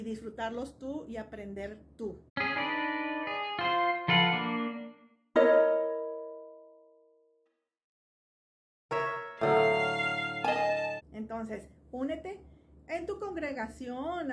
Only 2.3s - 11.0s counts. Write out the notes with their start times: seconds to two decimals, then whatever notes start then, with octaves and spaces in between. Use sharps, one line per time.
2.37 C#4 G#4
2.56 D4 D#4 B4 D5
3.27 G#4
3.59 F4 C5
4.08 F3 A4 B4 F5 F#5
4.32 A#3 D4
5.36 E4 A#4 C#5 D#5
8.91 A#4 C#5 E5
9.41 A2 D3 F#3 F5
10.44 D#5 G#5 A5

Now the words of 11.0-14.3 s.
Entonces, únete en tu congregación,